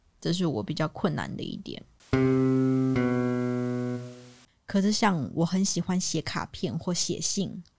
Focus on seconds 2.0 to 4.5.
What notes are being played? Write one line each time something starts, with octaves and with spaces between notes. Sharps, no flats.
C3
B2